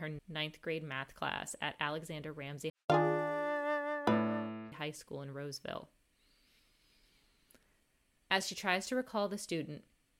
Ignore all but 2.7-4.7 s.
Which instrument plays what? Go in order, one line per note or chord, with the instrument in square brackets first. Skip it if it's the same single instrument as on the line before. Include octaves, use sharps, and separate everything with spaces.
[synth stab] D#3 F4 G#4 [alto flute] D4 [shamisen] F5
[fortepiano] A2 [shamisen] B4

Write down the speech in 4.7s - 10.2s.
High School in Roseville. As she tries to recall the student,